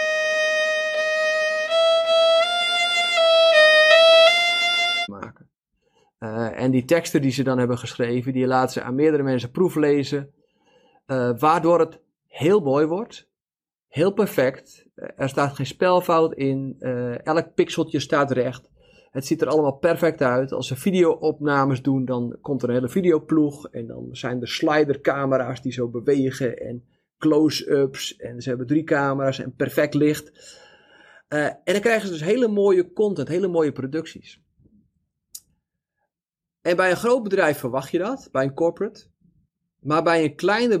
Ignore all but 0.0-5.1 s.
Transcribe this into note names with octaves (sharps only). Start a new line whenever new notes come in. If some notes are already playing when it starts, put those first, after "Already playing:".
Already playing: D#5
D#5
E5
E5
F5
E5
D#5
E5
F5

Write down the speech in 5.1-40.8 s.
maken. Uh, en die teksten die ze dan hebben geschreven, die laten ze aan meerdere mensen proeflezen. Waardoor het heel mooi wordt. Heel perfect. Er staat geen spelfout in. elk pixeltje staat recht. Het ziet er allemaal perfect uit. Als ze videoopnames doen, dan komt er een hele videoploeg. En dan zijn er slidercamera's die zo bewegen. En close-ups. En ze hebben drie camera's en perfect licht. en dan krijgen ze dus hele mooie content, hele mooie producties. En bij een groot bedrijf verwacht je dat, bij een corporate. Maar bij een kleiner